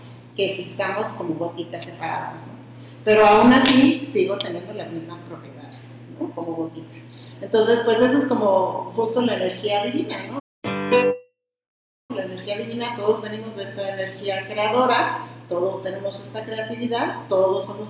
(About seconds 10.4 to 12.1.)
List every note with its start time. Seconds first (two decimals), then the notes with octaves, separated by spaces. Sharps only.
10.64 G2 D3 G3
10.91 B3 B4